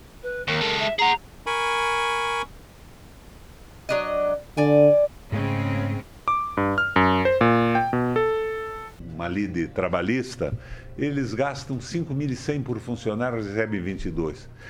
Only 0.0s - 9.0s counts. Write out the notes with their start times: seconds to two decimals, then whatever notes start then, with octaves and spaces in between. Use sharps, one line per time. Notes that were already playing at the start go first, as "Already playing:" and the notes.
0.23 B4
0.48 D#2 A#4
0.61 G#3 A4
0.79 E5
0.99 G#4 F#5 A#5
1.46 A#4 G#5 B5 C#6
3.89 F#3 D4 D#5
4.57 D3 D5 G#5
5.32 G#2 C#3 G#3 A3 C4 C#4
6.28 D6
6.57 G2
6.78 F6
6.96 F#2
7.25 C5
7.41 A#2
7.75 G5
7.93 B2
8.16 A4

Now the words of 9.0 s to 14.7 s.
uma lide trabalhista, eles gastam 5.100 por funcionário, recebem 22.